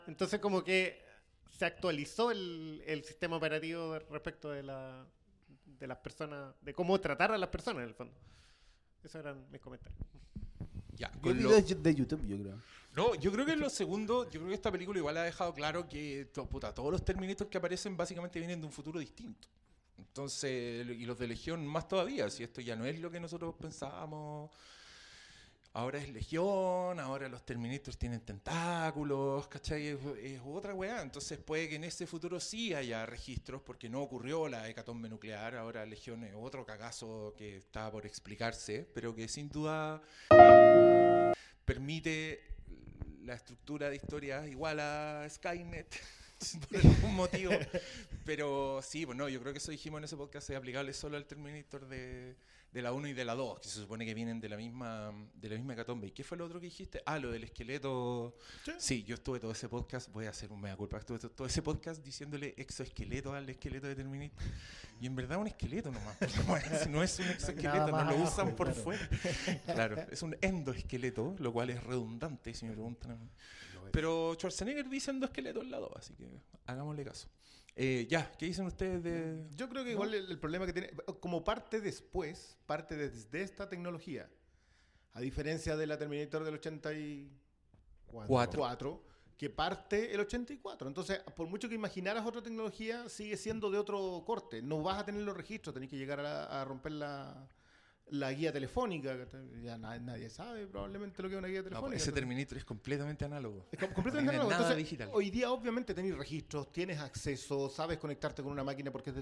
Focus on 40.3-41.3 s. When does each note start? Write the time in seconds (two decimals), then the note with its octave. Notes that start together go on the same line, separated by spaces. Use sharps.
40.31 A#1 D#5
40.39 F5
40.49 D#5
40.74 F3